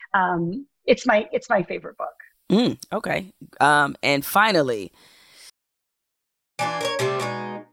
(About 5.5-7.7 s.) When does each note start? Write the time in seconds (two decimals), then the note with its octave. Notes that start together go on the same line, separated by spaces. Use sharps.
6.59 E3 D4 F4
6.81 A#4 C5 C#5
6.99 C3 G3 A3 C4
7.20 B2 G#3 D#4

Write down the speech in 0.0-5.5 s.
um, it's my it's my favorite book. Mm, okay. Um, and finally,